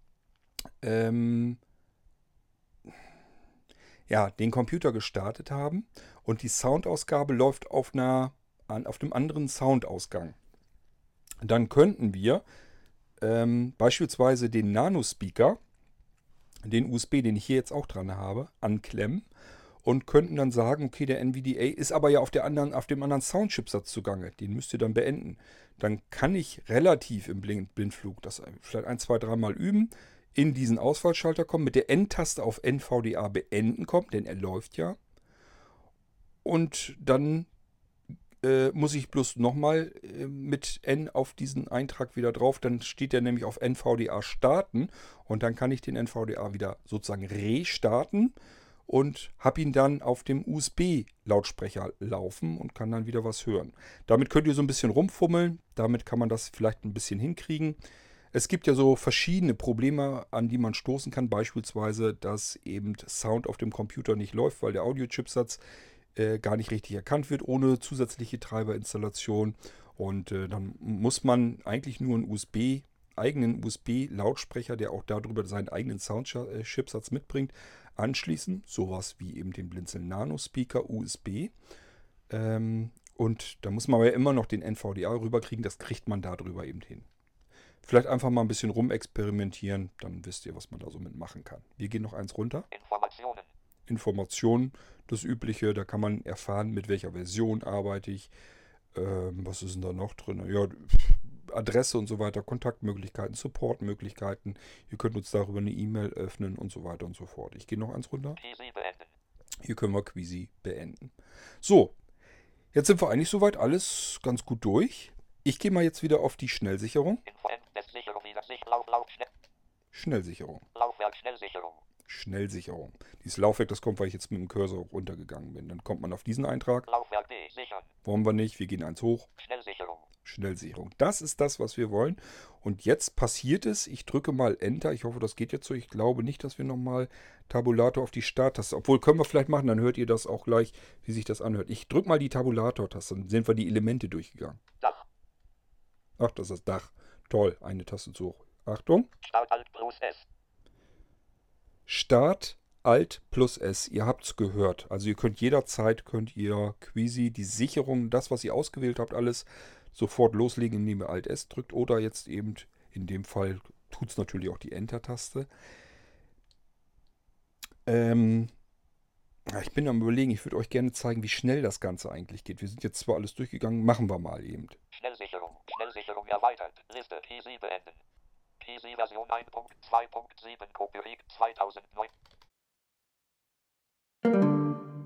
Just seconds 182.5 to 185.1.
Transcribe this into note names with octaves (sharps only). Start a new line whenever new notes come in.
A#3
G3
D3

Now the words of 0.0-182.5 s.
ähm, ja, den Computer gestartet haben und die Soundausgabe läuft auf, einer, auf einem anderen Soundausgang. Dann könnten wir ähm, beispielsweise den Nano-Speaker, den USB, den ich hier jetzt auch dran habe, anklemmen und könnten dann sagen, okay, der NVDA ist aber ja auf, der anderen, auf dem anderen Soundchipsatz zugange. Den müsst ihr dann beenden. Dann kann ich relativ im Blindflug das vielleicht ein, zwei, dreimal üben, in diesen Auswahlschalter kommen, mit der N-Taste auf NVDA beenden kommen, denn er läuft ja. Und dann äh, muss ich bloß nochmal äh, mit N auf diesen Eintrag wieder drauf. Dann steht er nämlich auf NVDA starten und dann kann ich den NVDA wieder sozusagen restarten und habe ihn dann auf dem USB-Lautsprecher laufen und kann dann wieder was hören. Damit könnt ihr so ein bisschen rumfummeln, damit kann man das vielleicht ein bisschen hinkriegen. Es gibt ja so verschiedene Probleme, an die man stoßen kann. Beispielsweise, dass eben Sound auf dem Computer nicht läuft, weil der Audio-Chipsatz äh, gar nicht richtig erkannt wird, ohne zusätzliche Treiberinstallation. Und äh, dann muss man eigentlich nur einen USB eigenen USB-Lautsprecher, der auch darüber seinen eigenen Soundchipsatz mitbringt, anschließen. Sowas wie eben den Blinzeln Nano Speaker USB. Ähm, und da muss man aber ja immer noch den NVDA rüberkriegen. Das kriegt man darüber eben hin. Vielleicht einfach mal ein bisschen rumexperimentieren, dann wisst ihr, was man da so mitmachen kann. Wir gehen noch eins runter. Informationen. Informationen, das Übliche, da kann man erfahren, mit welcher Version arbeite ich. Ähm, was ist denn da noch drin? Ja, Adresse und so weiter, Kontaktmöglichkeiten, Supportmöglichkeiten. Ihr könnt uns darüber eine E-Mail öffnen und so weiter und so fort. Ich gehe noch eins runter. Hier können wir Quisi beenden. So, jetzt sind wir eigentlich soweit alles ganz gut durch. Ich gehe mal jetzt wieder auf die Schnellsicherung. Schnellsicherung. Laufwerk Schnellsicherung. Schnellsicherung. Dieses Laufwerk, das kommt, weil ich jetzt mit dem Cursor runtergegangen bin. Dann kommt man auf diesen Eintrag. Laufwerk D, sichern. Wollen wir nicht, wir gehen eins hoch. Schnellsicherung. Schnellsicherung. Das ist das, was wir wollen. Und jetzt passiert es. Ich drücke mal Enter. Ich hoffe, das geht jetzt so. Ich glaube nicht, dass wir nochmal Tabulator auf die Starttaste. Obwohl, können wir vielleicht machen. Dann hört ihr das auch gleich, wie sich das anhört. Ich drücke mal die Tabulator-Taste. Dann sind wir die Elemente durchgegangen. Dach. Ach, das ist das Dach. Toll. Eine Taste zu hoch. Achtung. Start Alt plus S. Start Alt plus S. Ihr habt es gehört. Also ihr könnt jederzeit, könnt ihr Quisi, die Sicherung, das, was ihr ausgewählt habt, alles sofort loslegen, indem ihr Alt S drückt oder jetzt eben in dem Fall tut es natürlich auch die Enter-Taste. Ähm, ich bin am überlegen, ich würde euch gerne zeigen, wie schnell das Ganze eigentlich geht. Wir sind jetzt zwar alles durchgegangen, machen wir mal eben. Schnellsicherung, Schnellsicherung erweitert, Liste, PC beenden. Version 1.2.7 Copyright 2009.